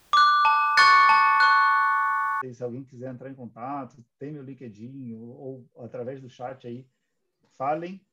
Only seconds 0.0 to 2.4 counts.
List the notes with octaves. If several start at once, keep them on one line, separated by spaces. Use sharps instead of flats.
D6 F#6
A5
C#6 F#6 A6 C#7
A5
C#6 F#6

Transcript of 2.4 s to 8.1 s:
aí se alguém quiser entrar em contato, tem meu LinkedIn ou, ou através do chat aí falem.